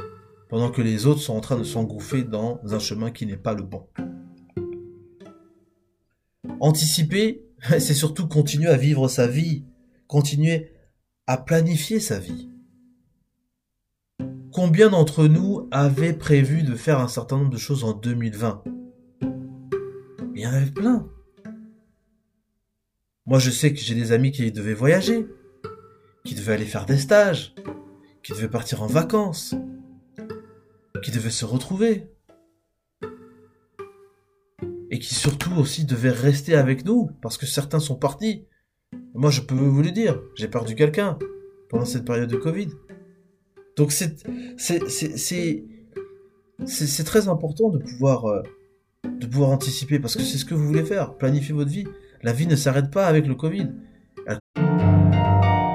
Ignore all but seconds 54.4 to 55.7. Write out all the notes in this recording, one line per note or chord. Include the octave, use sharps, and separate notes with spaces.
D3 E3 F3 A#3 B3 D4
G1 C2 G2
A#1 B4 F5 A#5
G2
D#5 F#5 A#5 D6